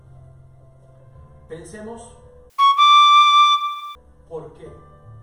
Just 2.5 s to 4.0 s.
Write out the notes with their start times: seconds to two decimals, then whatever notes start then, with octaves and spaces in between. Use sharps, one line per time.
2.59 C#6
2.77 D6